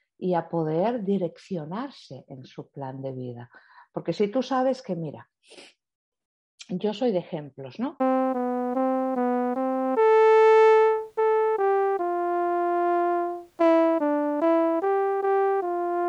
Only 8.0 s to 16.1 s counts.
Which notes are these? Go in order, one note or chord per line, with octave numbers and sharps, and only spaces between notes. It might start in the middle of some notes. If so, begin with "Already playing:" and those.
Already playing: C4
B3
C4
B3
C4
A4
A4
G4
F4
E4
D4
E4
G4
G4
F4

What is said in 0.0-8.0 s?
y a poder direccionarse en su plan de vida. Porque si tú sabes que, mira, yo soy de ejemplos, ¿no?